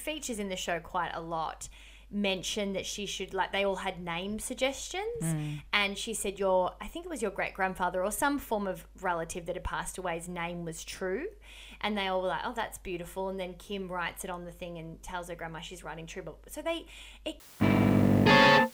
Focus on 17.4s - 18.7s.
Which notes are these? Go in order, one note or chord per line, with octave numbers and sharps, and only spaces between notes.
G1 G#2 E4
A#3 B3 G#4 C5 C#5 A5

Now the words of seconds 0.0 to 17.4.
features in the show quite a lot, mentioned that she should like they all had name suggestions Mm. and she said your I think it was your great grandfather or some form of relative that had passed away's name was true and they all were like oh that's beautiful and then Kim writes it on the thing and tells her grandma she's writing true but so they it